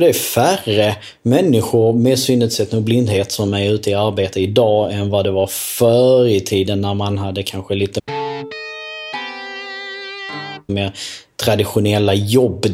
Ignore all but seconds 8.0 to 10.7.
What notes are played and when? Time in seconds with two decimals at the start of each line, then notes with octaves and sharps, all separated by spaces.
8.08 C#3 A4
8.52 D#5
9.13 B3 C4 G4 G#5
10.29 G#2 D3